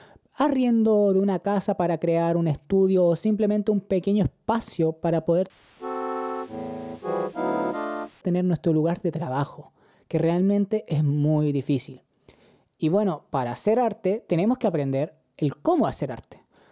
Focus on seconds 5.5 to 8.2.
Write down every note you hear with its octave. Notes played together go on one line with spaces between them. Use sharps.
C4 F#4 A4
E2 A2
E3 F3 G3 F#4 G#4
D2 F#3 B3 D#4 E4 F5
A3 D4 F4 D#5 F5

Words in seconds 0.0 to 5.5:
arriendo de una casa para crear un estudio o simplemente un pequeño espacio para poder